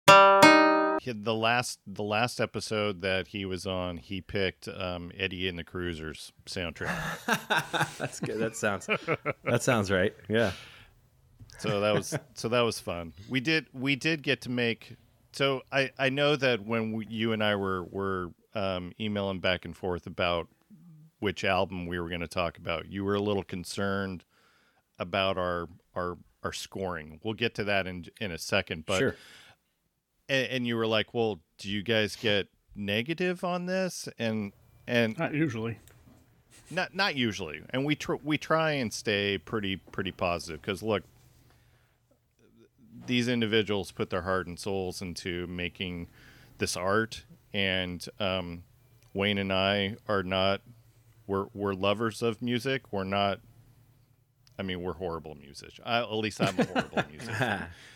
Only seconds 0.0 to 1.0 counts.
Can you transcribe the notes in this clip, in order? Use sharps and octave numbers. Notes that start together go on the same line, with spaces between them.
G3
D#4